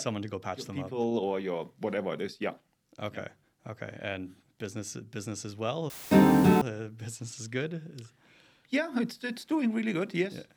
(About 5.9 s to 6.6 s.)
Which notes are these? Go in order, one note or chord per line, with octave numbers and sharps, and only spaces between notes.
D#2 D3 G3 C4 D#4
D3 F#3 A3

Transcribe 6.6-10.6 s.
Uh, business is good. Is- Yeah, it's it's doing really good. Yes,